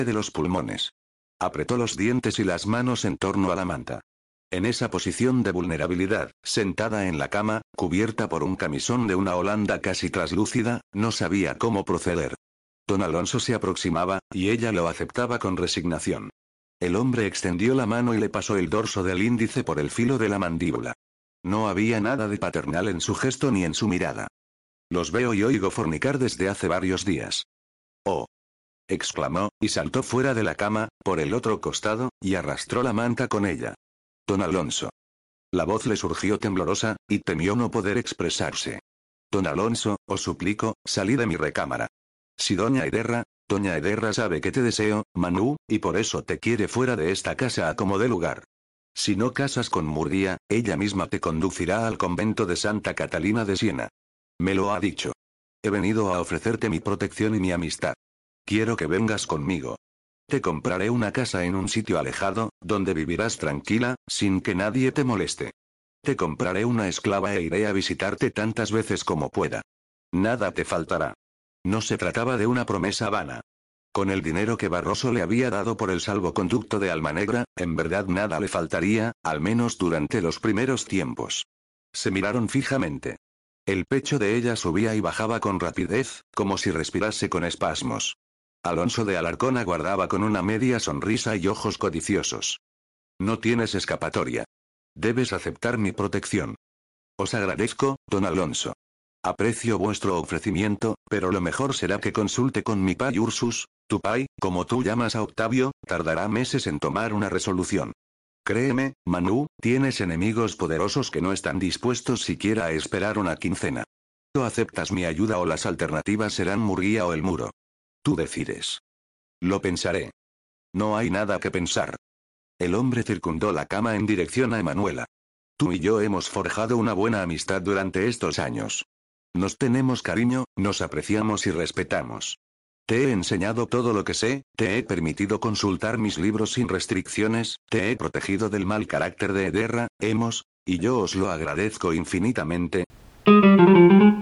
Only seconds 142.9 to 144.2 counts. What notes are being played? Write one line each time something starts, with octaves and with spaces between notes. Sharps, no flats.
G#3
G3
F3
G3
F3
G3
G#3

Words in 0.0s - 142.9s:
de los pulmones. Apretó los dientes y las manos en torno a la manta. En esa posición de vulnerabilidad, sentada en la cama, cubierta por un camisón de una holanda casi traslúcida, no sabía cómo proceder. Don Alonso se aproximaba, y ella lo aceptaba con resignación. El hombre extendió la mano y le pasó el dorso del índice por el filo de la mandíbula. No había nada de paternal en su gesto ni en su mirada. Los veo y oigo fornicar desde hace varios días. Oh. exclamó, y saltó fuera de la cama, por el otro costado, y arrastró la manta con ella. Don Alonso. La voz le surgió temblorosa, y temió no poder expresarse. Don Alonso, os suplico, salí de mi recámara. Si doña Ederra, doña Ederra sabe que te deseo, Manu, y por eso te quiere fuera de esta casa a como de lugar. Si no casas con Murguía, ella misma te conducirá al convento de Santa Catalina de Siena. Me lo ha dicho. He venido a ofrecerte mi protección y mi amistad. Quiero que vengas conmigo. Te compraré una casa en un sitio alejado, donde vivirás tranquila, sin que nadie te moleste. Te compraré una esclava e iré a visitarte tantas veces como pueda. Nada te faltará. No se trataba de una promesa vana. Con el dinero que Barroso le había dado por el salvoconducto de Almanegra, en verdad nada le faltaría, al menos durante los primeros tiempos. Se miraron fijamente. El pecho de ella subía y bajaba con rapidez, como si respirase con espasmos. Alonso de Alarcón aguardaba con una media sonrisa y ojos codiciosos. No tienes escapatoria. Debes aceptar mi protección. Os agradezco, don Alonso. Aprecio vuestro ofrecimiento, pero lo mejor será que consulte con mi pai Ursus, tu pai, como tú llamas a Octavio, tardará meses en tomar una resolución. Créeme, Manu, tienes enemigos poderosos que no están dispuestos siquiera a esperar una quincena. O aceptas mi ayuda o las alternativas serán Murguía o el muro. Tú decides. Lo pensaré. No hay nada que pensar. El hombre circundó la cama en dirección a Emanuela. Tú y yo hemos forjado una buena amistad durante estos años. Nos tenemos cariño, nos apreciamos y respetamos. Te he enseñado todo lo que sé, te he permitido consultar mis libros sin restricciones, te he protegido del mal carácter de Ederra, hemos, y yo os lo agradezco infinitamente,